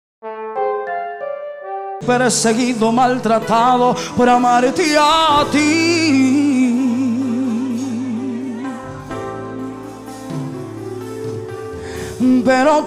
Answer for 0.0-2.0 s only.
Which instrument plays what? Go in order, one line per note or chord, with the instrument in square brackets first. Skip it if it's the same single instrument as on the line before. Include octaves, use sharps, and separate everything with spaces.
[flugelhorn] A3
[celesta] G#4 G5 [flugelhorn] C5
[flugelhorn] F5 [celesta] A6
[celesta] C#5 [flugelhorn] D5
[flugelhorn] G4